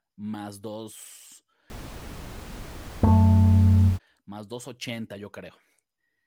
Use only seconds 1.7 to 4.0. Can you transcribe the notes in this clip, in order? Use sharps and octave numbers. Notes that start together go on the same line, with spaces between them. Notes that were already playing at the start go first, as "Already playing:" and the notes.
F#2 A3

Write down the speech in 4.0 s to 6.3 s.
más 280, yo creo.